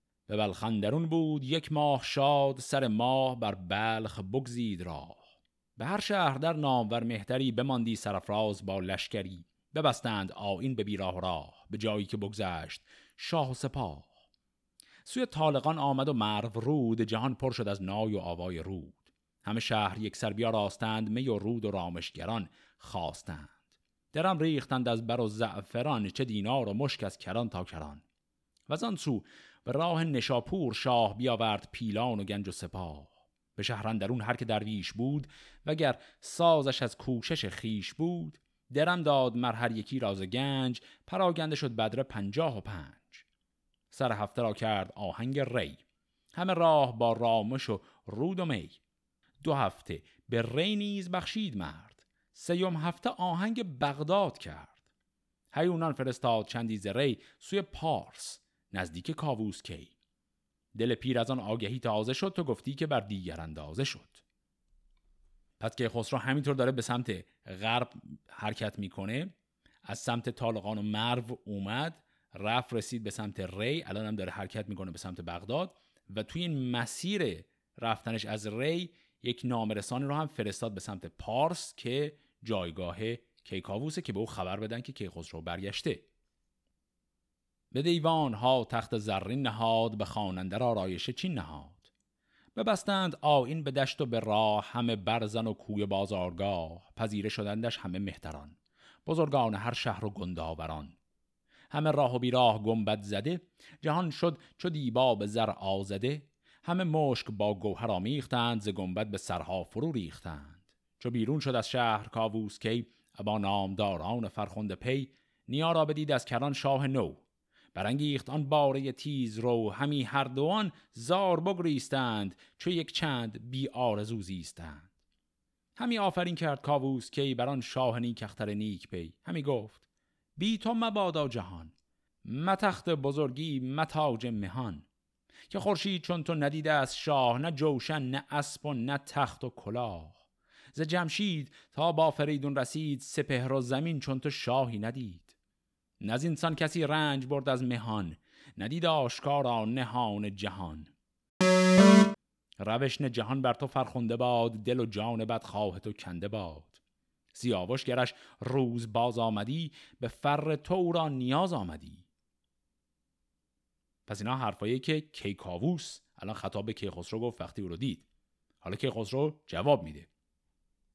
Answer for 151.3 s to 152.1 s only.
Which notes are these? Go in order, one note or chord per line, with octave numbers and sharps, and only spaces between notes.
F#3
G3 A3